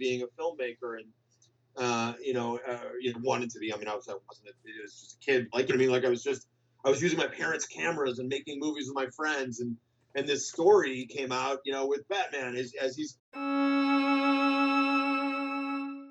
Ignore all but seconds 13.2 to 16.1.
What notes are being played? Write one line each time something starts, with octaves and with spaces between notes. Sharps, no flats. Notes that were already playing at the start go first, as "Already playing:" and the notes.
C#4 E6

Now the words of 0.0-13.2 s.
being a filmmaker, and uh, you know, uh, you know, wanted to be. I mean, I was I wasn't. It was just a kid. Like you know, I mean, like I was just. I was using my parents' cameras and making movies with my friends, and and this story came out, you know, with Batman as, as he's